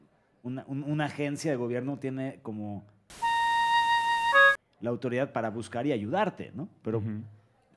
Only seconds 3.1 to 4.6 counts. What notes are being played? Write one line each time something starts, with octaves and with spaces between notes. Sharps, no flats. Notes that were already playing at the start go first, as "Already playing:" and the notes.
A#5
C#5 D#6